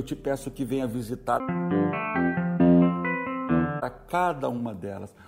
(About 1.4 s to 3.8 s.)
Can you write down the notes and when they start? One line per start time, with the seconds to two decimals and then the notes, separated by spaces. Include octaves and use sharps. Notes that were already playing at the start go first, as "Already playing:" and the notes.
Already playing: C4
1.49 F3
1.71 G2 D3
1.93 A3
2.15 F2 G4
2.37 F3
2.59 F2 F3
2.82 C4
3.05 B4
3.27 C4
3.49 E2 D3